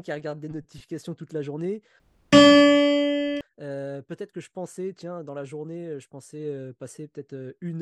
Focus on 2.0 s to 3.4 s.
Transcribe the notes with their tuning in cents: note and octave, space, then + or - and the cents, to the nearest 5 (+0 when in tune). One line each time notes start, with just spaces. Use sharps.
D4 -35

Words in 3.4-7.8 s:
Euh, peut-être que je pensais, tiens, dans la journée, je pensais euh, passer peut-être une